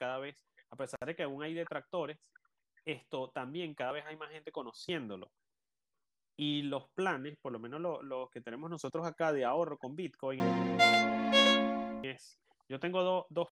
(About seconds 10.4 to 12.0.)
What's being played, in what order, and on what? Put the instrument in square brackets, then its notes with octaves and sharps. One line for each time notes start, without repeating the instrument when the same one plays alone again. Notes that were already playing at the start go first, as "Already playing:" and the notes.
Already playing: [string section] A#2 F#3 C4 F4 A#4
[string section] A3 C#4 F4 [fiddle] F5
[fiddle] C#5